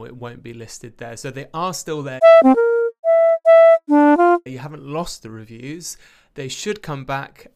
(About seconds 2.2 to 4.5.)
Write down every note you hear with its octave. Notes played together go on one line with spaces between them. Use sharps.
E5
C4
A#4
E5
E5
D4
F4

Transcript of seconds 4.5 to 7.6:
You haven't lost the reviews. They should come back.